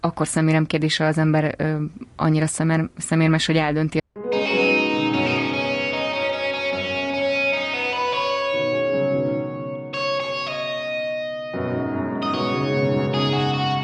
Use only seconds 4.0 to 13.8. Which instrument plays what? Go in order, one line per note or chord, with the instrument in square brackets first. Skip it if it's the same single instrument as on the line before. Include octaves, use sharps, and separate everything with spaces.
[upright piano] G#3
B3
[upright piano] G#3 C#4 [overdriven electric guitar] D#4
[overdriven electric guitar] F#4
[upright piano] F#3 B3 [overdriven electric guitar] D#4
[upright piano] B2 D#3
[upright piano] F#2 B2 [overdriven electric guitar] C#4
[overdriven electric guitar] D#4
C#4
C#4
D#4
C#4
C#4
C#4
[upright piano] F#2 [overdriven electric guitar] C#4
[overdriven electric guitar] C#4
D#4
B3
B4
C#5
[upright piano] B2 D#3
G#3 C#4
C#3 F#3
B2 D#3
[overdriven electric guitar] C#5
C#5
D#5
[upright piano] F#2 B2
G#2
F#2
G#2
[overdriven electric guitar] D#5
[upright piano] F#2 B2 [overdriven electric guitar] C#5
[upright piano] G#2 C#3
B2 D#3
F#2 B2
[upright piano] G#2 C#3 [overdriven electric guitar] G#4
[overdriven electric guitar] F#4
F#4